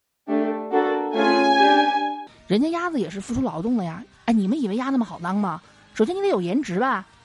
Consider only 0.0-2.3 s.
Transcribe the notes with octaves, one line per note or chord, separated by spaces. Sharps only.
A3 D4 G4
A#3 D4 F#4 A4
A3 C#4 F4 G#4 G#5
D4 G4